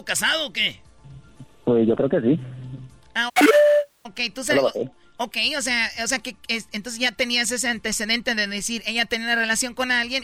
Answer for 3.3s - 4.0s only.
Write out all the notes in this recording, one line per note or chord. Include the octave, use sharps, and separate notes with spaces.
F#5
D4
A4
D5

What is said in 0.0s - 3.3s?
casado o qué? Pues yo creo que sí. Ah,